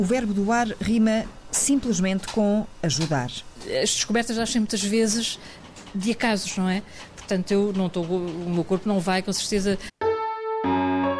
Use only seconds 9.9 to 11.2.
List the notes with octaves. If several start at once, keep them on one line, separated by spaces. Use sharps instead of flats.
A4
F#2
C#5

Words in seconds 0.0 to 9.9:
verbo doar rima simplesmente com ajudar. As descobertas nascem muitas vezes de acasos, não é? portanto eu não estou, o meu corpo não vai com certeza